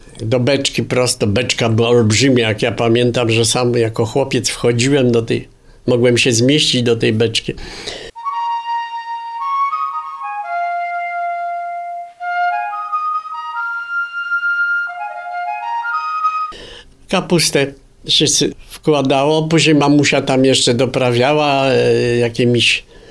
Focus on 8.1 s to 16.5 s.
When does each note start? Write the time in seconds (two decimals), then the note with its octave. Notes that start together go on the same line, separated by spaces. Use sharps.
8.16 A#5
8.24 C#6
8.32 A#5
9.40 C#6
9.71 D#6
9.92 A#5
10.02 C#6
10.22 G#5
10.43 F5
12.20 F5
12.51 G#5
12.71 D#6
12.92 D#6
13.13 D#6
13.33 A#5
13.55 F6
14.88 F5
14.99 G#5
15.09 D#5
15.14 F5
15.30 F5
15.46 G#5
15.61 A#5
15.83 F6
15.92 D#6
16.23 D#6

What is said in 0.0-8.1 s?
do beczki prosto. Beczka była olbrzymia, jak ja pamiętam, że sam jako chłopiec wchodziłem do tej, mogłem się zmieścić do tej beczki.